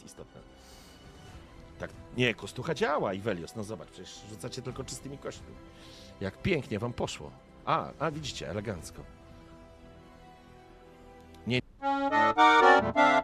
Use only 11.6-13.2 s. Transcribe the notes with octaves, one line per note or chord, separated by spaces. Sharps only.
C#4
A2 D4 A4 D#5
D#4 A#4 F#5 D6
C4 C#4 F#4 A#4 D5
E2 A#2 G3 A3
D3 C4 D4 E5 F5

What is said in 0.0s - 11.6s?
istotne. Tak, nie, kostucha działa, Ivelios. No zobacz, przecież rzucacie tylko czystymi kośćmi. Jak pięknie wam poszło. A, a widzicie, elegancko. Nie,